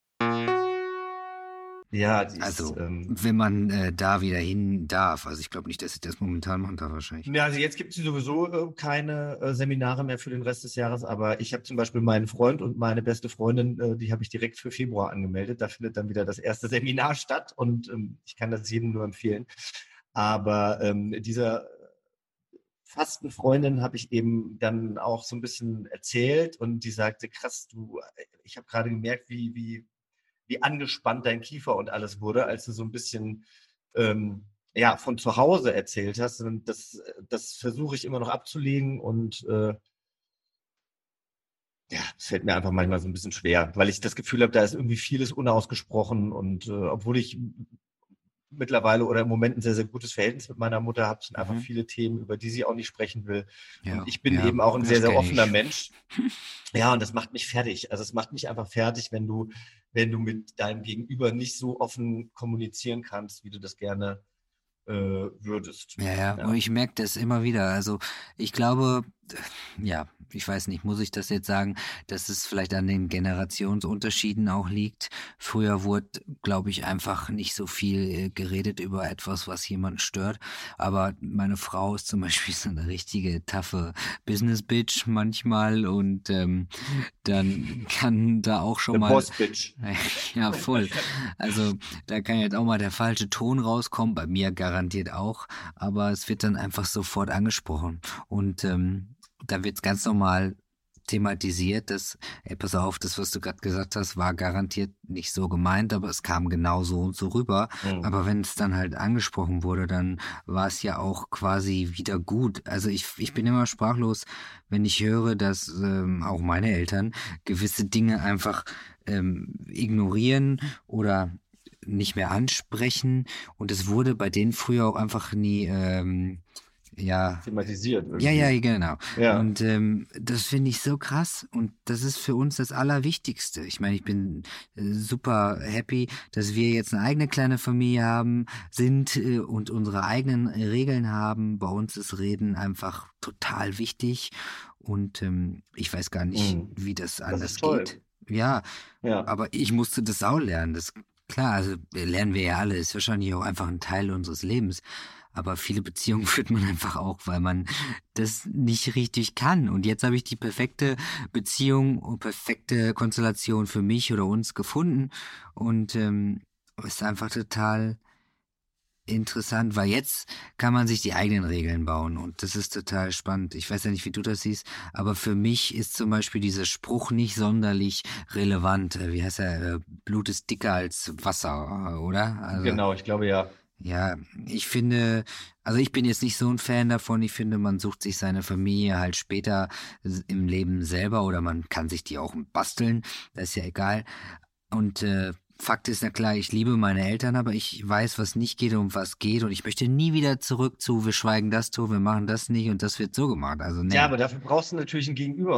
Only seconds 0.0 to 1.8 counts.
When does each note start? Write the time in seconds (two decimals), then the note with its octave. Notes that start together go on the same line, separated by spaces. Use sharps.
0.21 A#2
0.48 F#4